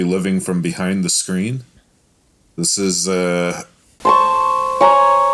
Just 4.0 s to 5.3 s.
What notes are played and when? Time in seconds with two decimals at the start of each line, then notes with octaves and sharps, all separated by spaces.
4.05 C5 A5 C#6
4.81 C#5 G#5 A#5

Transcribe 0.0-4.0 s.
living from behind the screen? This is uh,